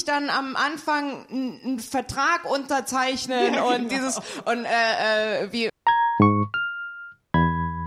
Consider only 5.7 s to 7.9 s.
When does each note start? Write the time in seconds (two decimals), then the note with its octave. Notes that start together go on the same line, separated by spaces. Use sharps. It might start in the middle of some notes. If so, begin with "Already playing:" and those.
5.87 A#5 G#6
6.20 G#2 C#6
6.54 F6
7.34 E2 B5 G#6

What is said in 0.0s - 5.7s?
dann am Anfang einen Vertrag unterzeichnen? Und dieses und äh, äh, wie